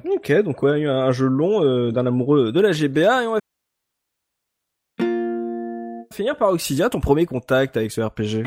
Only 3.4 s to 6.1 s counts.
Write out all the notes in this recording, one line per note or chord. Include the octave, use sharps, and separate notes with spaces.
A#3 F4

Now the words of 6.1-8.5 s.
finir par Oxidia, ton premier contact avec ce RPG.